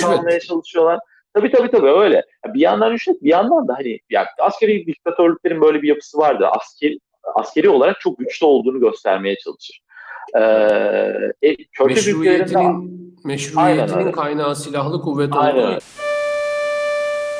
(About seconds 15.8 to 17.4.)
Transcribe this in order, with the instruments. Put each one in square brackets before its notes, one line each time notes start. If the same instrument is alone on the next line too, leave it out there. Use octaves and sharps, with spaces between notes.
[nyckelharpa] D5